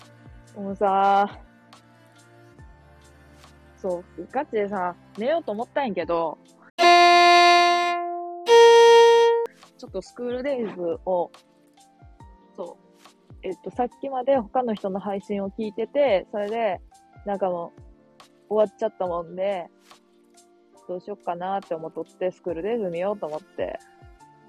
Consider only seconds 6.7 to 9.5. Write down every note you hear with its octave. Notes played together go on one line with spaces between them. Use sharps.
F4
A#4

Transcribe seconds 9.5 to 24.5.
ちょっとスクールデイズを、そう、えっと、さっきまで他の人の配信を聞いてて、それで、なんかもう、終わっちゃったもんで、どうしよっかなって思っとって、スクールデイズ見ようと思って、